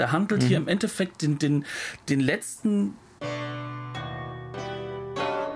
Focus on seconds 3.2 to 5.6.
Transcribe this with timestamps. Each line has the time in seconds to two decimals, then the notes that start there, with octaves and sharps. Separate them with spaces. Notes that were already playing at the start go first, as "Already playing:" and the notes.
3.21 B2 D3 A3 B3 D5 C#6
3.95 D#2 A2 F#4
4.54 G3 B3 E4 G4
5.16 F#3 B3 C#4 D4 F4 A4 C#5 D#5